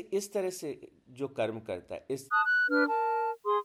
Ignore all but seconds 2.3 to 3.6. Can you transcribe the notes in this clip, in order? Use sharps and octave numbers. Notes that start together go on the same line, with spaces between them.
A5 D#6 F#6
F#6
D4 B4 F6
A#4 A5
G#4 C6 D#6